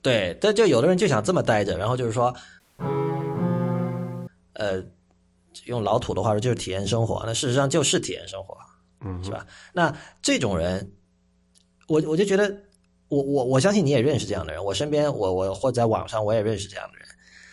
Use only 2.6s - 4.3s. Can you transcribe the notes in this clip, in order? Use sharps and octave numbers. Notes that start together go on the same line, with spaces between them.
C#3 E3
B2 F3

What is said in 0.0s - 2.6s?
对，但就有的人就想这么待着，然后就是说，